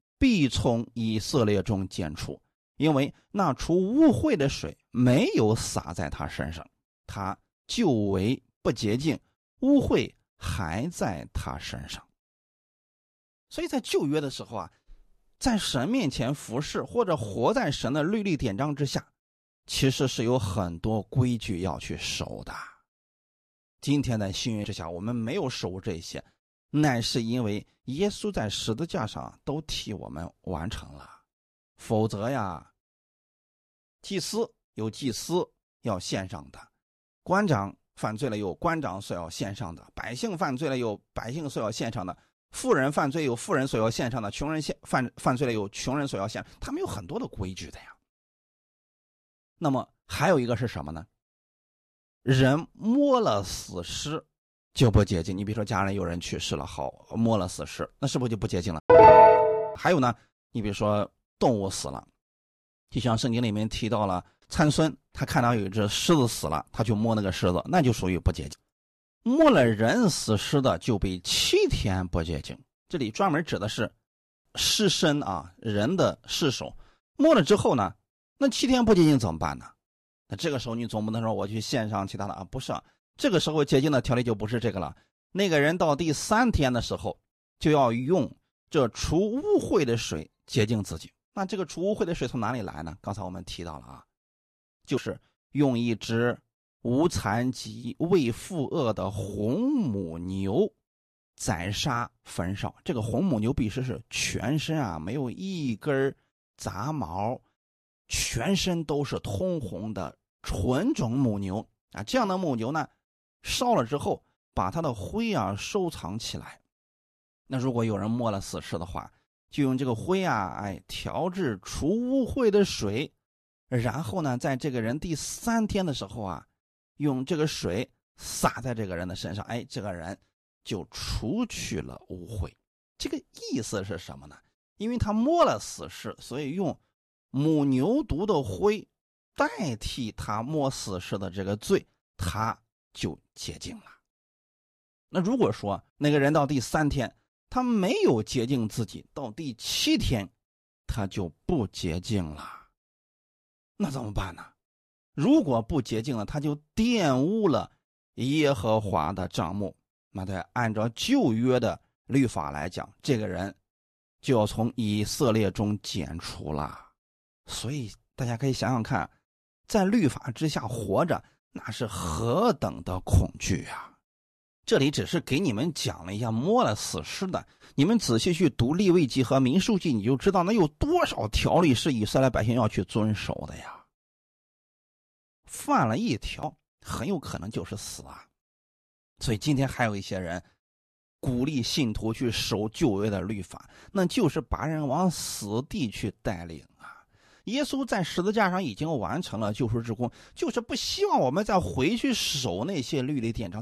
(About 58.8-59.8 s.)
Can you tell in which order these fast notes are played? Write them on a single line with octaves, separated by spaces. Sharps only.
B4 E5 A4 A5 D#5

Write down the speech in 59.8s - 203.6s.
还有呢，你比如说动物死了，就像圣经里面提到了参孙，他看到有一只狮子死了，他就摸那个狮子，那就属于不洁净。摸了人死尸的就被七天不洁净。这里专门指的是尸身啊，人的尸首摸了之后呢，那七天不洁净怎么办呢？那这个时候你总不能说我去献上其他的啊？不是，啊这个时候洁净的条例就不是这个了。那个人到第三天的时候就要用这除污秽的水洁净自己。那这个除污秽的水从哪里来呢？刚才我们提到了啊，就是用一只无残疾未负恶的红母牛。宰杀焚烧，这个红母牛必须是全身啊没有一根杂毛，全身都是通红的纯种母牛啊。这样的母牛呢，烧了之后，把他的灰啊收藏起来。那如果有人摸了死尸的话，就用这个灰啊，哎，调制除污秽的水，然后呢，在这个人第三天的时候啊，用这个水洒在这个人的身上，哎，这个人。就除去了污秽，这个意思是什么呢？因为他摸了死尸，所以用母牛犊的灰代替他摸死尸的这个罪，他就洁净了。那如果说那个人到第三天他没有洁净自己，到第七天他就不洁净了，那怎么办呢？如果不洁净了，他就玷污了耶和华的账目。那得按照旧约的律法来讲，这个人就要从以色列中剪除了。所以大家可以想想看，在律法之下活着，那是何等的恐惧啊！这里只是给你们讲了一下摸了死尸的，你们仔细去读立位记和民数记，你就知道那有多少条例是以色列百姓要去遵守的呀。犯了一条，很有可能就是死啊。所以今天还有一些人鼓励信徒去守旧约的律法，那就是把人往死地去带领啊！耶稣在十字架上已经完成了救赎之功，就是不希望我们再回去守那些律例典章。